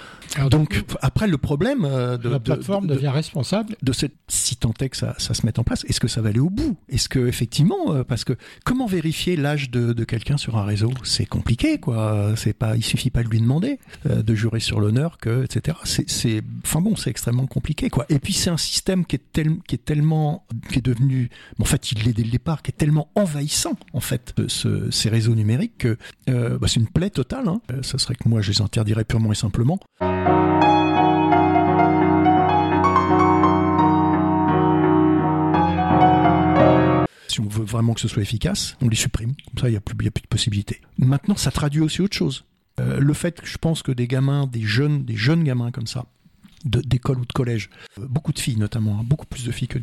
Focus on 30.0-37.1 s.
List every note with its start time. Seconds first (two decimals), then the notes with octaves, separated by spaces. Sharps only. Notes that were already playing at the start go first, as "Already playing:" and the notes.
Already playing: F#2 D#5
30.26 D#3 F#3 F5
30.61 F#2 G#5
30.96 D#3 F#3 F#5
31.32 F#2 F5
31.55 F5
31.67 D#3 F#3
31.79 F5
32.01 F#2
32.25 F#5
32.37 D#3 F#3
32.49 G#5
32.72 F#2
32.84 C#6
32.96 C6
33.07 D#3 F#3
33.19 C#6
33.42 F#2 C6
33.78 D#3 F#3 A#5
34.13 F#2
34.48 D#3 F#3
34.83 F#2
35.18 D#3
35.23 F#3
35.54 F2 G#5
35.77 F#5
35.90 C3 D#3 F#3
36.01 F#5
36.24 F2 F5
36.56 C#5
36.59 C3 D#3 F#3 D#5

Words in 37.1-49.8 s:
Si on veut vraiment que ce soit efficace, on les supprime. Comme ça, il n'y a, a plus de possibilités. Maintenant, ça traduit aussi autre chose. Euh, le fait que je pense que des gamins, des jeunes, des jeunes gamins comme ça, d'école ou de collège, beaucoup de filles notamment, hein, beaucoup plus de filles que de